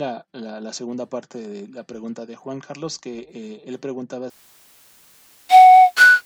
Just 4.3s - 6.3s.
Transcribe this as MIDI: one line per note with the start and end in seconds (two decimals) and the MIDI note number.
5.51 5.84 78
5.98 6.14 90